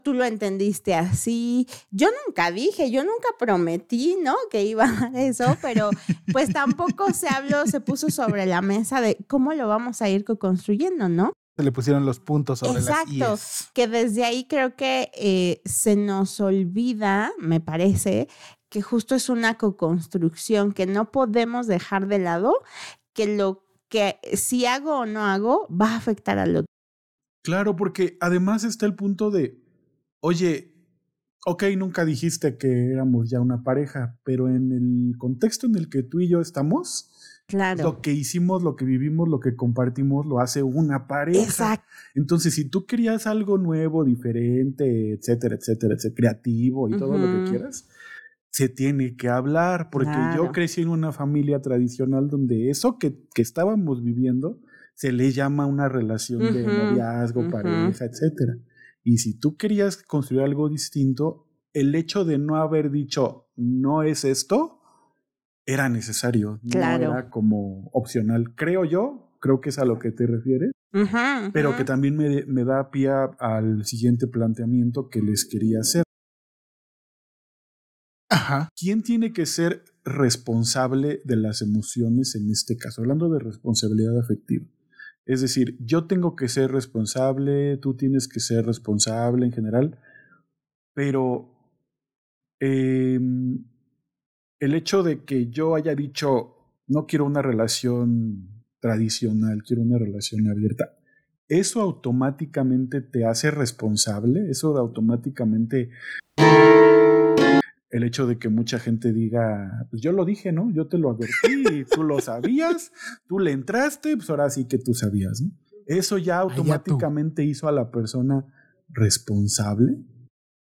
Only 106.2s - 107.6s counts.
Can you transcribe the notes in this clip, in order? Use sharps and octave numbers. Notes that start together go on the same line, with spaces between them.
D#3 E4 A4 A#4
C#4 F4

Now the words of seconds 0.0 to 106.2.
tú lo entendiste así. Yo nunca dije, yo nunca prometí, ¿no? Que iba a eso, pero pues tampoco se habló, se puso sobre la mesa de cómo lo vamos a ir construyendo, ¿no? Se le pusieron los puntos sobre Exacto. las IES. Que desde ahí creo que eh, se nos olvida, me parece, que justo es una co-construcción, que no podemos dejar de lado que lo que si hago o no hago va a afectar al otro. Claro, porque además está el punto de, oye, ok, nunca dijiste que éramos ya una pareja, pero en el contexto en el que tú y yo estamos, Claro. lo que hicimos, lo que vivimos, lo que compartimos, lo hace una pareja. Exacto. Entonces, si tú querías algo nuevo, diferente, etcétera, etcétera, etcétera, creativo y todo lo que quieras, se tiene que hablar, porque yo crecí en una familia tradicional donde eso que, que estábamos viviendo se le llama una relación de noviazgo, pareja, etcétera. Y si tú querías construir algo distinto, el hecho de no haber dicho no es esto era necesario, Claro. no era como opcional. Creo yo, creo que es a lo que te refieres pero que también me, me da pie al siguiente planteamiento que les quería hacer. Ajá. ¿Quién tiene que ser responsable de las emociones en este caso? Hablando de responsabilidad afectiva. Es decir, yo tengo que ser responsable, tú tienes que ser responsable en general, pero eh, el hecho de que yo haya dicho, no quiero una relación tradicional, quiero una relación abierta, ¿eso automáticamente te hace responsable? ¿Eso automáticamente